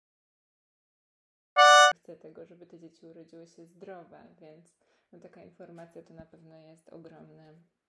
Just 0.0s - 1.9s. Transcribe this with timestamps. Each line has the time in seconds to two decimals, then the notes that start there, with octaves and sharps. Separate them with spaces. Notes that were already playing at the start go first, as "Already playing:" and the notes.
1.58 D5 F#5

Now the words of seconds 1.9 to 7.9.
chce tego, żeby te dzieci urodziły się zdrowe, więc no, taka informacja to na pewno jest ogromny